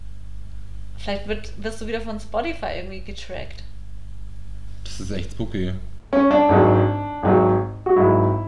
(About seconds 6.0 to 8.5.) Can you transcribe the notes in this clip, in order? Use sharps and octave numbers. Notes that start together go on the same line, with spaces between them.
C#4
D4
G#1 G#2 F#3
G#1 G#2 F#3
F#4
G#1 G#2 F#3 E4